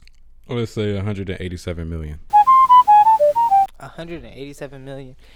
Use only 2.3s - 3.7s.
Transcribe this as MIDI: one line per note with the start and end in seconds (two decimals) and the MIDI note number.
2.33 2.41 80
2.47 2.64 84
2.69 2.80 83
2.87 3.02 80
3.05 3.15 81
3.19 3.30 74
3.35 3.50 82
3.50 3.63 79